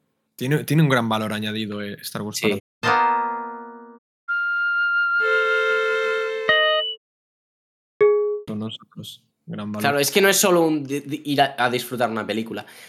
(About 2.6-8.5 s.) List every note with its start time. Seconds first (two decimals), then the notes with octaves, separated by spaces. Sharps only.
2.83 A#3 B3 F4 C5 D#5 A5
4.28 F6
5.21 A4 C5
6.49 D#5 F#7
8.01 G#4